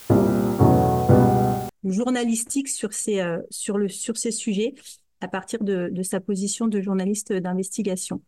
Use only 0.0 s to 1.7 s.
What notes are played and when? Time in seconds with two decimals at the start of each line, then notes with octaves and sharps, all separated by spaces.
0.10 C2 A#2 G3 C4
0.59 E2 B2 F#3 A3 C#4
1.09 C#2 B2 G3 B3